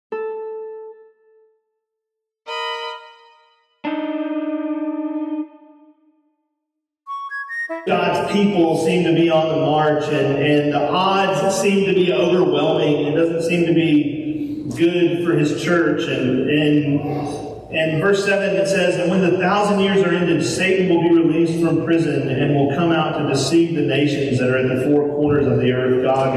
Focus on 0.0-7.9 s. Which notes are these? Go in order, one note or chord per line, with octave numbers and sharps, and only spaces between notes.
A4
A#4 D#5 B5
D4 D#4
C#6
G#6
A#6
E4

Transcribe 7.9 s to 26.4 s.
God's people seem to be on the march, and, and the odds seem to be overwhelming. It doesn't seem to be good for his church. And, and, and verse 7 it says, And when the thousand years are ended, Satan will be released from prison and will come out to deceive the nations that are at the four corners of the earth, Gog